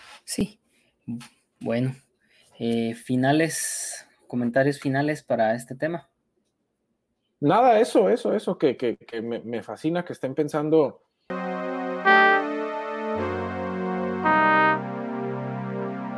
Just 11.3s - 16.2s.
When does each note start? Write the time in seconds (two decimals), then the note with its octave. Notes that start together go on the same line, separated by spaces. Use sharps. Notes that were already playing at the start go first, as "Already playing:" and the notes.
Already playing: F#3 C4 F#4 C5 D#5
12.05 A3 D4 G4 A4 D#5
13.15 F#2 F#3 A#3 F#4 C5
14.24 C3 G3 A#3 D#4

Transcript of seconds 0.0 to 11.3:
Sí, bueno, eh, finales, comentarios finales para este tema. Nada, eso, eso, eso, que, me, fascina que estén pensando